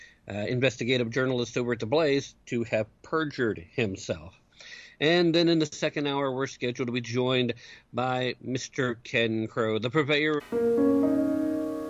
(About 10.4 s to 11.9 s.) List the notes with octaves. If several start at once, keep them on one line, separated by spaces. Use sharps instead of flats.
A#3
C#4
D#4